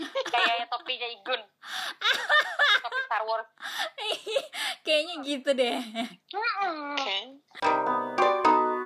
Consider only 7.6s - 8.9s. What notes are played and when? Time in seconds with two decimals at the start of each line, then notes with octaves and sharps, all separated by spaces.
7.62 C3 D#3 G3
7.86 B3
8.18 F#4 G4 D5 C6 D6
8.45 B3 D#4 A4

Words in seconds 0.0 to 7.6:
kayak topinya Igun. Topi Star Wars. kayaknya gitu deh Mm-mm. kan